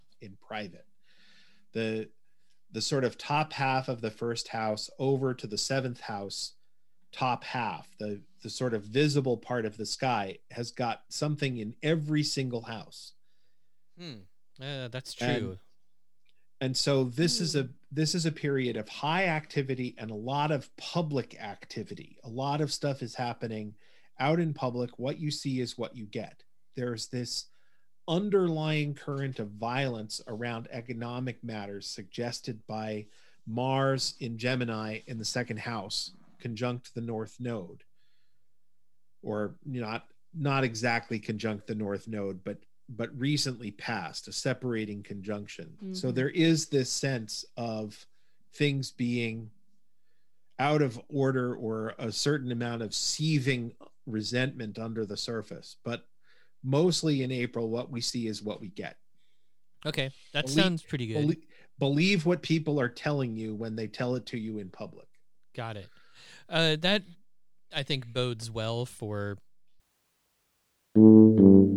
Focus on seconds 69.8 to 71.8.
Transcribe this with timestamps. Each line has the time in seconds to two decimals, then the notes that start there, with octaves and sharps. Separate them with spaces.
70.96 A2
71.38 G2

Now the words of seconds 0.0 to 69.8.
in private. The the sort of top half of the first house over to the seventh house top half, the the sort of visible part of the sky, has got something in every single house. Hmm. Uh, that's true. And- And so this is a this is a period of high activity and a lot of public activity. A lot of stuff is happening out in public. What you see is what you get. There's this underlying current of violence around economic matters suggested by Mars in Gemini in the second house, conjunct the North Node, or not not exactly conjunct the North Node, but but recently passed a separating conjunction. So Mhm. there is this sense of things being out of order or a certain amount of seething resentment under the surface. But mostly in April, what we see is what we get. Okay, that Believe- sounds pretty good. Belie- believe what people are telling you when they tell it to you in public. Got it. Uh, that I think bodes well for